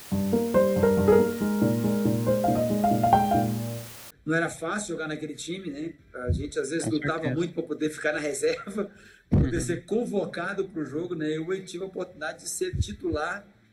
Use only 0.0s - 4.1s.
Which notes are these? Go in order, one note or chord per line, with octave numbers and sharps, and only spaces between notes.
G2
A#3
G3 C5
G2
A#4
G2
G#4
A#4
A#3
G#3
A#2
G#3
A#2
G#3 C5
A#2 F5
D#5
G#3
F5
A#2
F5
G#3 G5
A#2 F5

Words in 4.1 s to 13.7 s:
Não era fácil jogar naquele time, né? A gente às vezes lutava muito para poder ficar na reserva, poder uhum. ser convocado para o jogo, né? Eu tive a oportunidade de ser titular